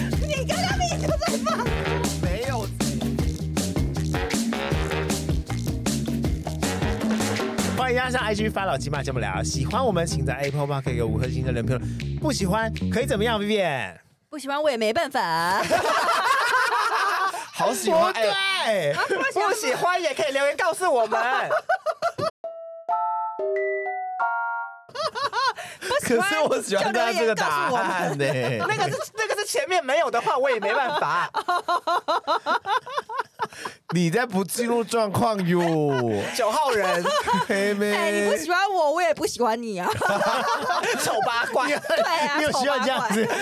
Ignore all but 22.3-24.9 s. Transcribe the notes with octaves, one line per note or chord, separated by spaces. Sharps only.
E5
F5 A5 E6
G4 D#5
B6
F#5
F5 G5 A#5 C#6 F6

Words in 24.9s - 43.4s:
可是我喜欢他这个答案呢、欸。那个是那个是前面没有的话，我也没办法。你在不进入状况哟。九号人，黑妹、欸，你不喜欢我，我也不喜欢你啊。丑八怪，对啊，你有需要这样子